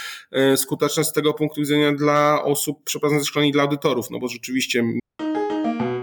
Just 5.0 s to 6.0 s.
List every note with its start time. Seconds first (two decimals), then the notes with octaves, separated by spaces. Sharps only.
5.19 D#4
5.35 G#4
5.50 D#4
5.64 A#3
5.80 B2